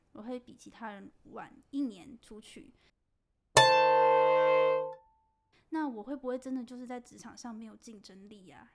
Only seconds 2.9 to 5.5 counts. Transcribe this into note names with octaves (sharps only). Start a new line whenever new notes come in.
D#3 A#4 C5 A5